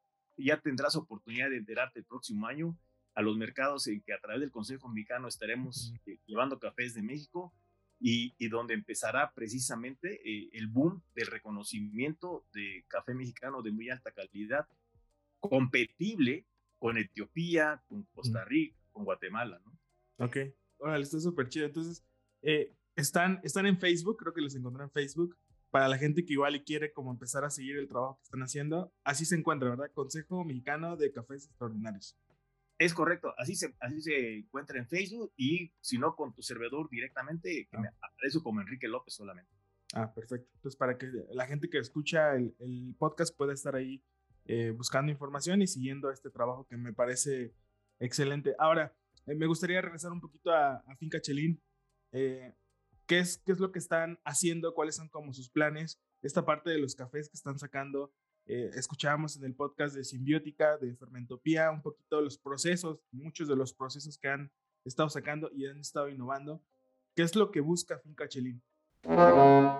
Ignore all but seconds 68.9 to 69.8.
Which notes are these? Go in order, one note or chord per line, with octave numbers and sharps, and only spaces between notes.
E2
F3
F2
C#3